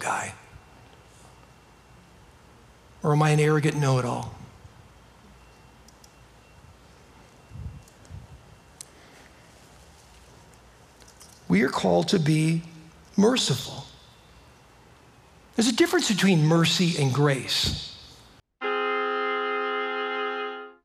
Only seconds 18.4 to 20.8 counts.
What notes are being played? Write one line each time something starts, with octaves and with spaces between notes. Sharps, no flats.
C4 F4 G#4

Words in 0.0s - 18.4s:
guy? Or am I an arrogant know it all? we are called to be merciful. There's a difference between mercy and grace.